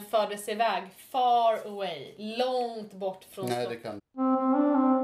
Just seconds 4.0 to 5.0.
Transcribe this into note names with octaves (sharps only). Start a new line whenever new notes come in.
C4
C4
D4
C4